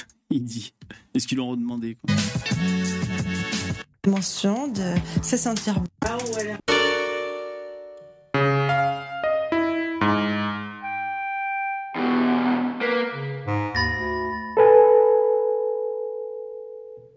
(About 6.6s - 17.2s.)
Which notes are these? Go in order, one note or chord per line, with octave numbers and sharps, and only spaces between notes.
D4 F#4 A4 A#4 D5
C#3
F5
D#5
E4
G#2
G5
E2 B2 G4
A#3 B4
C#3
G#2
D#2 B5 A6 A#6
D2
A4 B4 G#5